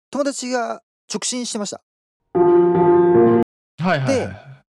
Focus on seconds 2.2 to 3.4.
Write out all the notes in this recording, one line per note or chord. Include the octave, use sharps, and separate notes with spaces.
F3
F3
A#2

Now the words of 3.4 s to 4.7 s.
はいはいはい。